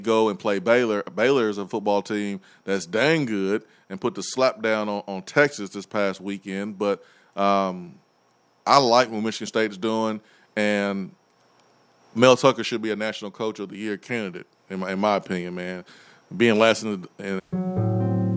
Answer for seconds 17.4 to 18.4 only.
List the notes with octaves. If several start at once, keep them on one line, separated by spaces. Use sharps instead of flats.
F#3
A2
C4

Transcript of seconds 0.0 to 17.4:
go and play Baylor. Baylor is a football team that's dang good and put the slap down on, on Texas this past weekend. But um, I like what Michigan State is doing, and Mel Tucker should be a National Coach of the Year candidate, in my, in my opinion, man. Being last in, the, in,